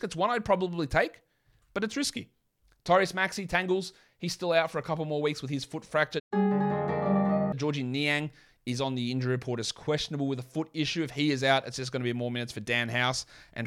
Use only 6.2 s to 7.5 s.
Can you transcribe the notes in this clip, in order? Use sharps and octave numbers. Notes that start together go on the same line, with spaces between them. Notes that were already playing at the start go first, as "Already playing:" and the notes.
G3 G#4
D3
G#4
F2
F2 A#4
G3 D5
D5
D3 D#5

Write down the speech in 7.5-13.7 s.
Georgie Niang is on the injury report as questionable with a foot issue. If he is out, it's just going to be more minutes for Danuel House and